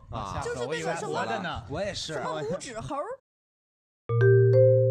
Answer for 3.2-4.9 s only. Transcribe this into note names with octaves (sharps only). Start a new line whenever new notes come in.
A#2
G4
C5